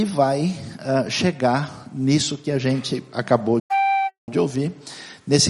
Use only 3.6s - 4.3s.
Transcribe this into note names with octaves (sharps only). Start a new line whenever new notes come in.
G5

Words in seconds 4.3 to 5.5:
de ouvir, nesse